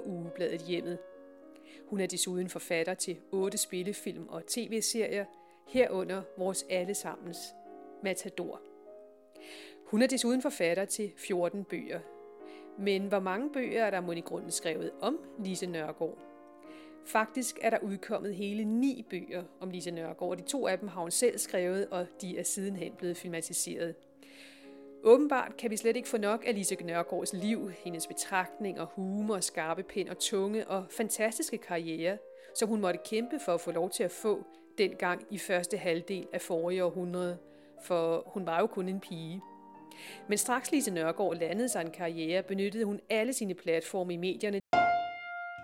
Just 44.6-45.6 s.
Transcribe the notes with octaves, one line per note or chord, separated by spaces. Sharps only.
F5